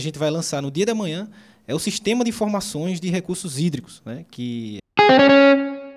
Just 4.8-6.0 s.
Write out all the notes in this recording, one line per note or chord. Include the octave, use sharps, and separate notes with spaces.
G#4
C4
C#4
C#4